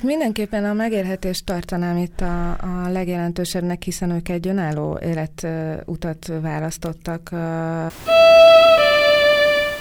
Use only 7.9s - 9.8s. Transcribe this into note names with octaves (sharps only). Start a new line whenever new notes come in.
E5
D5